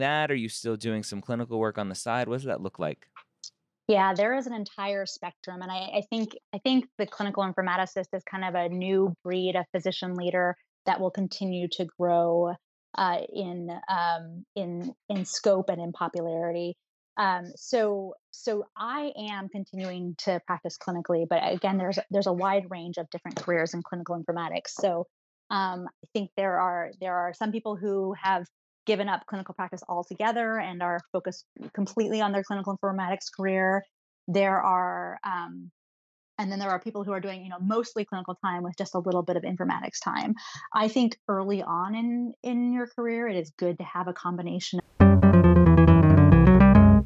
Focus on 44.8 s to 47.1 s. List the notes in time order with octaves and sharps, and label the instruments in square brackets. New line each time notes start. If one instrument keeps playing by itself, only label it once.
[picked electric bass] F#2 G3
F#2 G3
F3
E2 F3
F3
E2 E3
E3
F#2 E3
D#3
F#2
D3
C2 E3
F#3
C2
G3
F#2 G#3